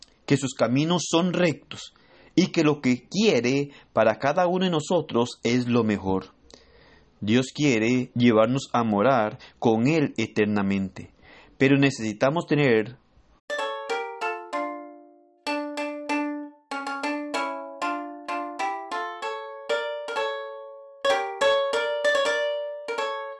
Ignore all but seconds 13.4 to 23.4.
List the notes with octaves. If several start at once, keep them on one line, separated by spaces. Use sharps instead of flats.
D5
A4 C#5
G4 A#4
F4 A4
D4 F4
D4
D4
D4
C#4
C#4
D4
C#4 E4
D4 F4
D4 F4
E4 G4
F4 A4
A4 C#5
A#4 D5
A#4
A4 C#5
C#5
G4 A#4
A4 C#5
A#4 D5
D5
C#5
A#4 D5
A#4
A4 C#5